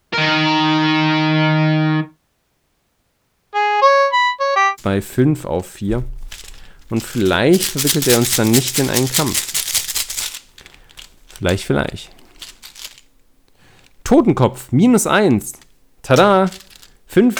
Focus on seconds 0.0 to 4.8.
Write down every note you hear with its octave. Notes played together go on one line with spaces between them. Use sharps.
D#3 A#4
G#4
C#5
B5
C#5
G4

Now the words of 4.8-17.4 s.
bei 5 auf 4. Und vielleicht verwickelt er uns dann nicht in einen Kampf. Vielleicht, vielleicht. Totenkopf, minus 1. Tada! 5